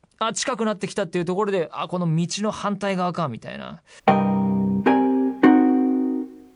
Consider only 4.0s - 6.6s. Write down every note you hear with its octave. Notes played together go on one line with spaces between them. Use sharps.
C2 G2 G3 A#4 D#5 G5
C4 G4 A#4 D5 G#5
C4 D#4 F#4 A#4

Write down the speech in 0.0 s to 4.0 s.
あ、近くなってきたっていうところで、あ、この道の反対側か、みたいな。